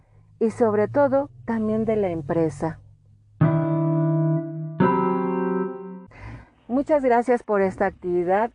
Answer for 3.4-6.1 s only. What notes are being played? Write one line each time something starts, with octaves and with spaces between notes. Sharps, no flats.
D#3 D4 E4
F#3 C4 G4 B5